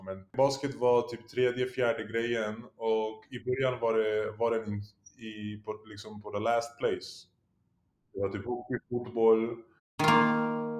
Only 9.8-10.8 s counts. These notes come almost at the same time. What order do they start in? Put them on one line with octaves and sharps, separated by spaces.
D#3 F4 A#3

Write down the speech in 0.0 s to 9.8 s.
Men basket var typ tredje, fjärde grejen och i början var det, var den i, på, liksom på the last place. Det var typ hockey, fotboll